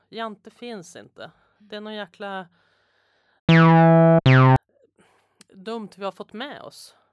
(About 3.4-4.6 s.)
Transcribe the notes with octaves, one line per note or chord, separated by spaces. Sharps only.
E3
C3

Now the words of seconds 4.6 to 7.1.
dumt vi har fått med oss.